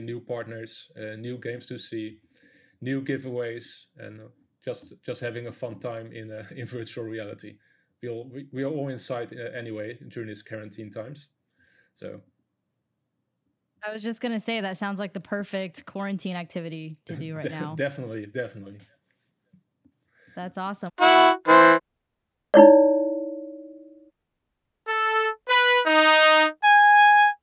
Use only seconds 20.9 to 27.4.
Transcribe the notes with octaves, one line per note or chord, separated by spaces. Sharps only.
E4 F#4
E3 C5
D#4 E4 C#5 D5
A4
B4
D#4
G#5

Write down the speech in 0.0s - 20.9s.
new partners, uh, new games to see, new giveaways, and just just having a fun time in uh, in virtual reality. We all we, we are all inside uh, anyway during these quarantine times, so. I was just gonna say that sounds like the perfect quarantine activity to do right now. definitely, definitely. That's awesome.